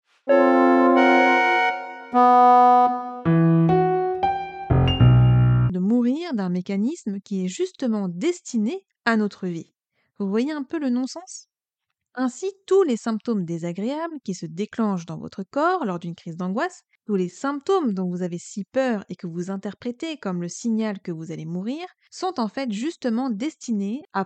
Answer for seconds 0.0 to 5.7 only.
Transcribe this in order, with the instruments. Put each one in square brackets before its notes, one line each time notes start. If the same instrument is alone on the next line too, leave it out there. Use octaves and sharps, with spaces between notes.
[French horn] C4 [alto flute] F4 [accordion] A4 [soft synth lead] C#5
[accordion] A#4 F#5
[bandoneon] B3
[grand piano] E3
F#4
G5
F1
F7
B1